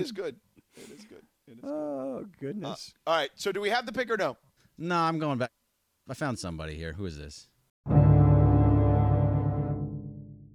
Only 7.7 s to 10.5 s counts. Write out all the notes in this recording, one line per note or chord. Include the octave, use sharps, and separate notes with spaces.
G#1 C#2 D3